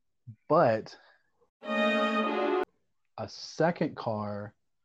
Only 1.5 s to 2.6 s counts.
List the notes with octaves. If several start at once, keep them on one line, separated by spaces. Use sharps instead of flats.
A3 A#3 C#4 D#5
D4 F4 F#4 G#4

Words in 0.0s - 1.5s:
but